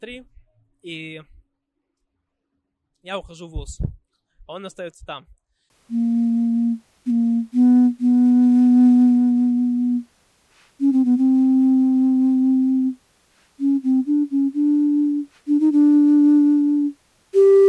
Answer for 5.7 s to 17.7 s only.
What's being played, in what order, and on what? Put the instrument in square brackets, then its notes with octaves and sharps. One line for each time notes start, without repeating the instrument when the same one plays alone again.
[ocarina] A#3
B3
A#3
B3
B3
C#4
C4
B3
C4
C#4
C4
D4
C#4
D4
D4
D#4
D4
G4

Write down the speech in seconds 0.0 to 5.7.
три. И я ухожу в ВУЗ. А он остается там.